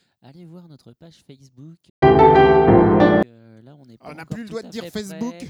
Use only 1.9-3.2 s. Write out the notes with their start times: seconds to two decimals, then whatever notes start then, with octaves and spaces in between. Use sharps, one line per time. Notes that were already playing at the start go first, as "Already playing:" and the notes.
2.02 D2 C#3 E3 A3 G4 G5
2.19 A4 A5
2.35 G4 G5
2.68 A#1 G#2 F3 A#3
3.00 D4 D5